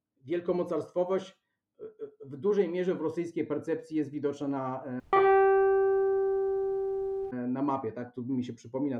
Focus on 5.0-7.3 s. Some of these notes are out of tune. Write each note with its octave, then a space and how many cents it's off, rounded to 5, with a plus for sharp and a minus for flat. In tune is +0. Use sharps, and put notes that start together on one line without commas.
G4 -15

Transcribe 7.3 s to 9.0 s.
na mapie. Tak? Tu mi się przypomina